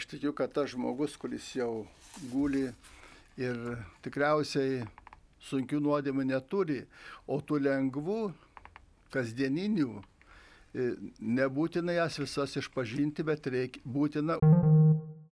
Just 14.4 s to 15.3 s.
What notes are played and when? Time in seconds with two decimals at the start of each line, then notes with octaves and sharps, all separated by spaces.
14.42 D#3
14.53 F3
14.63 D#3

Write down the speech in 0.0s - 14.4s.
aš tikiu, kad tas žmogus, kuris jau guli ir tikriausiai sunkių nuodėmų neturi, o tų lengvų, kasdieninių nebūtina jas visas išpažinti, bet reikia, būtina